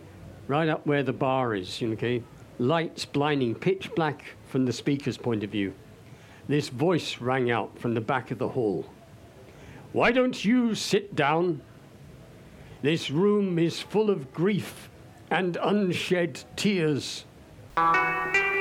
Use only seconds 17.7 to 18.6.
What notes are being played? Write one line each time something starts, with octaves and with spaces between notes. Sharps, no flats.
E3
F#4
G4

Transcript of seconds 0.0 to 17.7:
right up where the bar is, okay, lights blinding, pitch black from the speaker's point of view, this voice rang out from the back of the hall. Why don't you sit down? This room is full of grief and unshed tears.